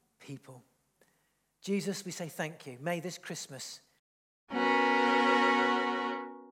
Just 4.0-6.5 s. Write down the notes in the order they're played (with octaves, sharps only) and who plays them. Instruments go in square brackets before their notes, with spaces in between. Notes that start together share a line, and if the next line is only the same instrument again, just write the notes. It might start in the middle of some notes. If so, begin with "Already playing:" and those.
[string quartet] B3 C#4 F#4 A#4